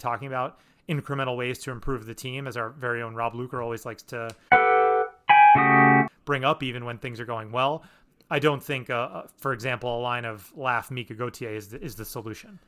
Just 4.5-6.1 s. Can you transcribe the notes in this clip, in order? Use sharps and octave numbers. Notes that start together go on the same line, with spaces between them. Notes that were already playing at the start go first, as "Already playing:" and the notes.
G4 A4 B4 F#5
G5 G#5 B5
C#3 A3 F#4 G4 D#6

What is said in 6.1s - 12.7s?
bring up, even when things are going well. I don't think, uh, uh, for example, a line of Laf Mika Gauthier is the, is the solution.